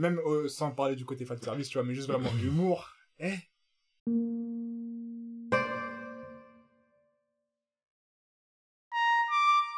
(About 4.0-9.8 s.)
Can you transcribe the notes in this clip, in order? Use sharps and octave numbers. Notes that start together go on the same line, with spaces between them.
A#3
C5 D5
A#5
D6